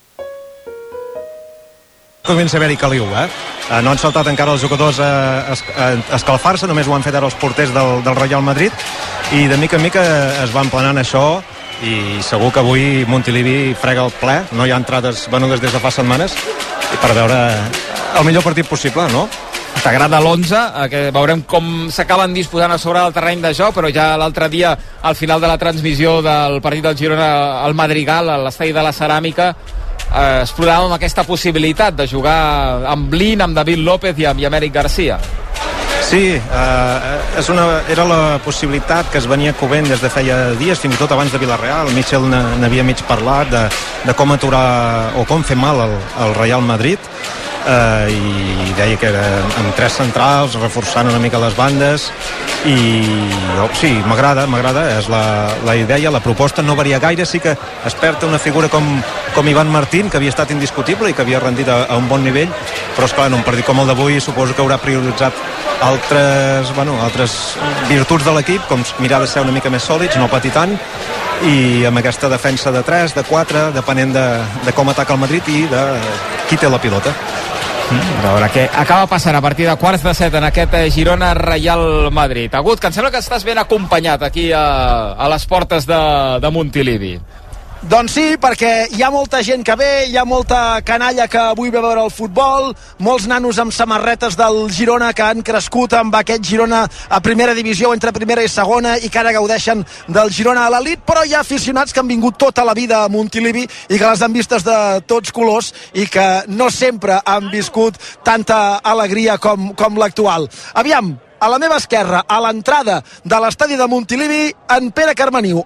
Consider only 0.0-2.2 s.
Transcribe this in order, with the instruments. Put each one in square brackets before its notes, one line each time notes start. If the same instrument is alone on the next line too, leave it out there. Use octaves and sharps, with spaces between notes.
[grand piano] C#5
A#4
B4
D#5